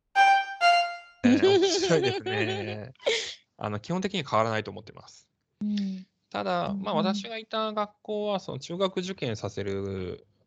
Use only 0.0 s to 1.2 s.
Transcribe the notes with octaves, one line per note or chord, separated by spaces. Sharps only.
G5
F5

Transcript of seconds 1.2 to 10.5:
面白いですね。あの基本的に変わらないと思ってます。うんただ、うんまあ、私がいた学校は、その中学受験させる